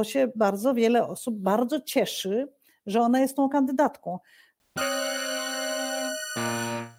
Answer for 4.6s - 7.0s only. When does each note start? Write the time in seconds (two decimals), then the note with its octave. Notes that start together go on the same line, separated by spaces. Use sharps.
4.77 C4 C#5 D#5 D#6 F6 F#6
6.37 A#2 D5 A#5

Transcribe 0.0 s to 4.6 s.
się bardzo wiele osób bardzo cieszy, że ona jest tą kandydatką.